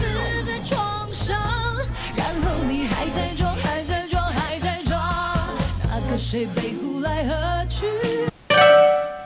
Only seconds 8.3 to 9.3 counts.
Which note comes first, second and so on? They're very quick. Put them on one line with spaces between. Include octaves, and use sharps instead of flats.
D5 G5 F#5 E5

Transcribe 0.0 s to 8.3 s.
来喝去？